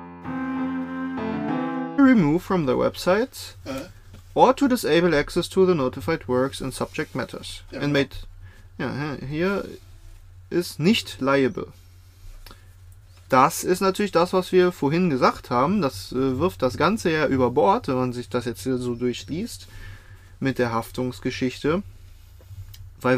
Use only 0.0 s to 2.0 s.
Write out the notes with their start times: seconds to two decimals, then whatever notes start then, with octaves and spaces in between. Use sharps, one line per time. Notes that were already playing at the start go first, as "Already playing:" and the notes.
Already playing: F2
0.25 E2 C4
0.56 F2
0.87 C4
1.17 F2 A3
1.33 D3
1.48 E3 C4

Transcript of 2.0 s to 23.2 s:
remove from their websites äh. or to disable access to the notified works and subject matters. Ja, and genau. made ja, hier ist nicht liable. Das ist natürlich das, was wir vorhin gesagt haben. Das äh, wirft das Ganze ja über Bord, wenn man sich das jetzt hier so durchliest mit der Haftungsgeschichte. Weil